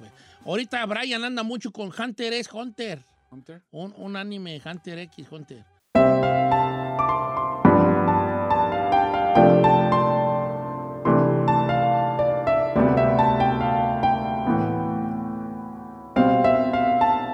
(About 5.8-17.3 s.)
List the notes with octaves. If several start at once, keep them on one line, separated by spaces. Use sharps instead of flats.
C3 G3 C4 E5
F5
A5
D6
C6
C6
G2 F3 B3 D4 B5
A5
A5
F5
G5
F5
C3 F3 A3 D4 G5
A5
C6
C3 E3 A3 D4 C6
A5
F5
D5
E5
D2 C3 G3 B3 D5
E5
A5
G5
F5
G5
A2 E3 B3
B2 G3 C4 F5
E5
F5
A5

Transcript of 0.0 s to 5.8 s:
Pues. Ahorita Brian anda mucho con Hunter x Hunter. Hunter. Un, un anime, Hunter X Hunter.